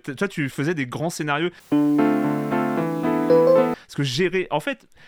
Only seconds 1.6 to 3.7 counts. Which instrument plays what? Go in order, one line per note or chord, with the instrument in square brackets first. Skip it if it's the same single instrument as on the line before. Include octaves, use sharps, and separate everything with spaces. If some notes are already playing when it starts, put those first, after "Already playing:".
[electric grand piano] D3 [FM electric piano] D4
[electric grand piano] A3 C4 F4 A4
D3
A3 C4 F4 A4
E3
B3 E4 A4
[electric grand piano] E3 [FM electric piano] B4
[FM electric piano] C5
[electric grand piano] B3 E4 A4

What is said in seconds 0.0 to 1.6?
toi, tu faisais des grands scénarios.